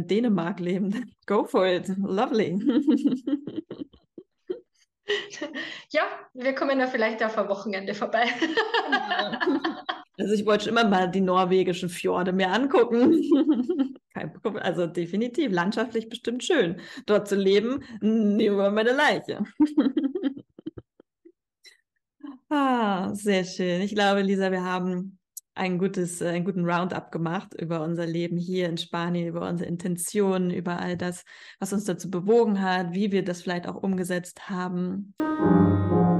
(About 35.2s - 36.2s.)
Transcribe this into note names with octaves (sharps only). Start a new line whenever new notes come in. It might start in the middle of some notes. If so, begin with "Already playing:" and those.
Already playing: D#4
G2 F3 G#3
G#2 F3 G#3